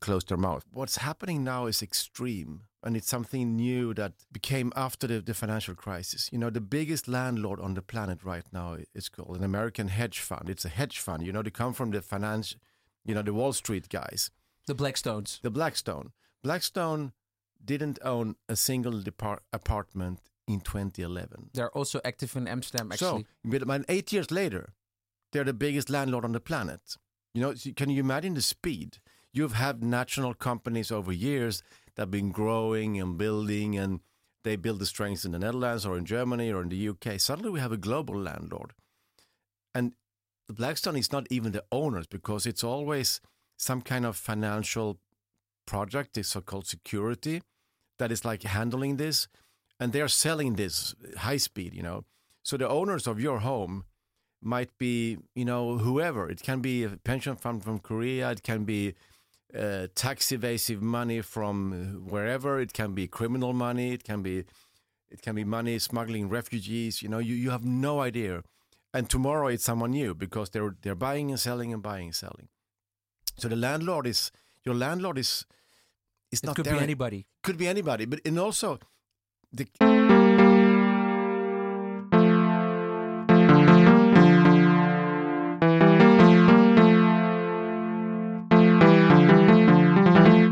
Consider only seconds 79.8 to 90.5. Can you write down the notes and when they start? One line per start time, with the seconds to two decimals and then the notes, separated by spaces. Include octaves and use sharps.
79.81 A3 C4
80.09 G3 A#3
80.38 G3 A#3
82.12 F3 A3
83.29 F3 A3
83.49 D3 F3
83.68 F3 A3
83.86 G3 A#3
84.12 G3
84.15 D3 F3
84.45 D3 F3
85.62 E3
85.81 E3 G3
86.00 G3 A#3
86.19 F3 A3
86.48 G3 A#3
86.77 F3 A3
88.51 F3 A3
88.81 E3 G3
89.10 D3 F3
89.29 E3 G3
89.48 F3 A3
89.68 D3 F3
89.96 G3
90.06 F3
90.15 E3 G3
90.25 F3 A3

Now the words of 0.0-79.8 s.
close their mouth. What's happening now is extreme. And it's something new that became after the, the financial crisis. You know, the biggest landlord on the planet right now is called an American hedge fund. It's a hedge fund. You know, they come from the finance, you know, the Wall Street guys. The Blackstones. The Blackstone. Blackstone didn't own a single depart- apartment in 2011. They're also active in Amsterdam, actually. So, but eight years later, they're the biggest landlord on the planet. You know, can you imagine the speed? You've had national companies over years that have been growing and building, and they build the strengths in the Netherlands or in Germany or in the UK. Suddenly, we have a global landlord, and Blackstone is not even the owners because it's always some kind of financial project, the so-called security, that is like handling this, and they're selling this high speed. You know, so the owners of your home might be, you know, whoever. It can be a pension fund from Korea. It can be uh, tax evasive money from wherever. It can be criminal money. It can be, it can be money smuggling refugees. You know, you, you have no idea. And tomorrow it's someone new because they're they're buying and selling and buying and selling. So the landlord is your landlord is is it not could there. be anybody. Could be anybody, but and also the